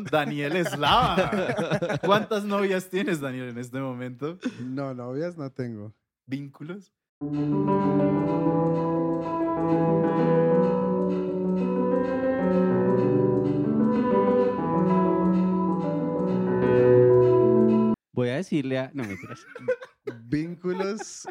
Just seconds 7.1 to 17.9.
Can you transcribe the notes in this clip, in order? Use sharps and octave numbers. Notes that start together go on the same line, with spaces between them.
D3
D3
G3
G3
D3
D4
E3
E3
E3
C4
E4
C4
E4
E4
E4
E3
E3
G3
E3
B3
B3
F#3
F#3
F#3
D4
F#3
F#3
F#3
B3
B3
C4
C4
C4
F#3
C4
B2
G3
D3
G3
D3
D3
A3
B3
B3
G3
B3
B3
E3
F#3
E4
F#3
F#3
E4
E4
E3
D4
B3
F#3
B2
B2
B2
B2
B2
E4
E4
A3
A3
E4